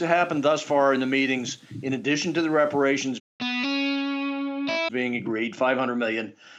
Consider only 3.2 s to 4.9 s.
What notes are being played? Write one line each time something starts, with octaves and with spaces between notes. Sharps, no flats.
B3
C#4
E4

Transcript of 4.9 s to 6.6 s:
being agreed, 500 million,